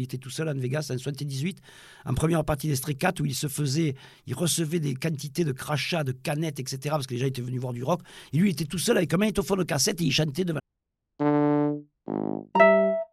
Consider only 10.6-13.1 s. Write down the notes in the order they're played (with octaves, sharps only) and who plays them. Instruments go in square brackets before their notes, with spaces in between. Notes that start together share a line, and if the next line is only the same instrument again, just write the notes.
[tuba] D3
G#1
[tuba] G3 [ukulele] E5 A#5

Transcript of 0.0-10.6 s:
Il était tout seul en Vegas en 78, en première partie des Stray Cats où il se faisait, il recevait des quantités de crachats, de canettes, etc. Parce que les gens étaient venus voir du rock. Et lui, il était tout seul avec un magnétophone de cassette et il chantait devant